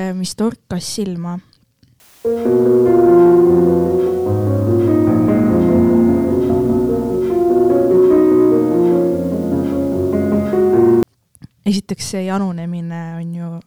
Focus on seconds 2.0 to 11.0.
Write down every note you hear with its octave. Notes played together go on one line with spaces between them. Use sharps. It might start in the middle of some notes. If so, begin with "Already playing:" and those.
A#3
B2
B2
F4
F3
F#4
F2
B3
F#3
F#4
G#2
C#4
A#2
D#4
A#1
G#3
F2
F#1
F#1
C#3
B2
B1
B1
A#3
F#3
F4
B2
C#4
F#3
D#4
B2
A#3
F3
C#4
F2
G#3
C#3
C#4
F#2
G#3
G#3
F#4
A#2